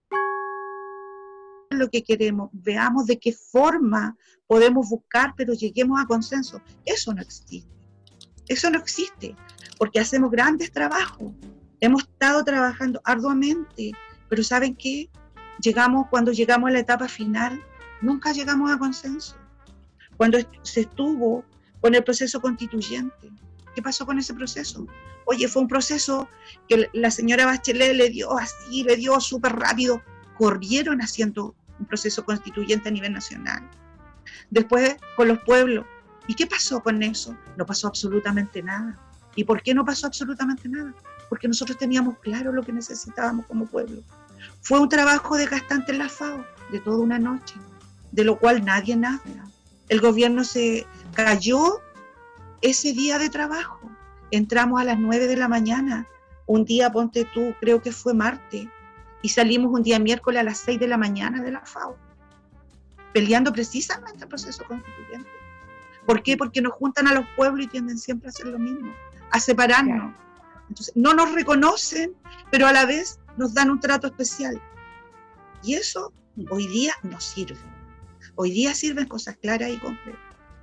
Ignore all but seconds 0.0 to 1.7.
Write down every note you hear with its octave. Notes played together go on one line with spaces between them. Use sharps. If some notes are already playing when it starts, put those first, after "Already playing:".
G4 G#5 C#6 G#6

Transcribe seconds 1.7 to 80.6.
es lo que queremos, veamos de qué forma podemos buscar, pero lleguemos a consenso. Eso no existe. Eso no existe, porque hacemos grandes trabajos. Hemos estado trabajando arduamente, pero ¿saben qué? Llegamos, cuando llegamos a la etapa final, nunca llegamos a consenso. Cuando se estuvo con el proceso constituyente, ¿qué pasó con ese proceso? Oye, fue un proceso que la señora Bachelet le dio así, le dio súper rápido, corrieron haciendo un proceso constituyente a nivel nacional. Después con los pueblos. ¿Y qué pasó con eso? No pasó absolutamente nada. ¿Y por qué no pasó absolutamente nada? Porque nosotros teníamos claro lo que necesitábamos como pueblo. Fue un trabajo desgastante en la FAO, de toda una noche, de lo cual nadie habla. El gobierno se cayó ese día de trabajo. Entramos a las 9 de la mañana, un día, ponte tú, creo que fue martes, y salimos un día miércoles a las 6 de la mañana de la FAO, peleando precisamente el proceso constituyente. ¿Por qué? Porque nos juntan a los pueblos y tienden siempre a hacer lo mismo, a separarnos. Entonces, no nos reconocen, pero a la vez nos dan un trato especial. Y eso hoy día no sirve. Hoy día sirven cosas claras y concretas.